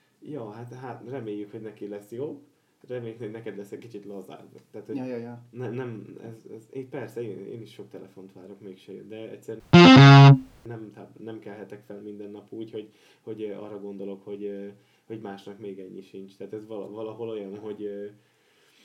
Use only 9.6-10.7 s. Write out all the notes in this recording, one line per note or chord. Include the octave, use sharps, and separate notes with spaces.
F3
C4
C#3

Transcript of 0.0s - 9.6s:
ja, hát, hát reméljük, hogy neki lesz jó, reméljük, hogy neked lesz egy kicsit lazább. Tehát, hogy ja, ja, ja. Ne, nem, ez, ez, én persze, én, én, is sok telefont várok mégse, de egyszer